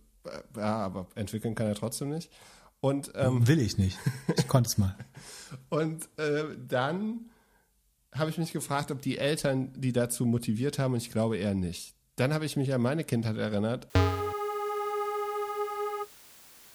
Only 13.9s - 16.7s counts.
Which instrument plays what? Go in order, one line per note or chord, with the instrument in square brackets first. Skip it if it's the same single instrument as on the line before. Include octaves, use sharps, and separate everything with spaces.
[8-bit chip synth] F#2 [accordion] G#4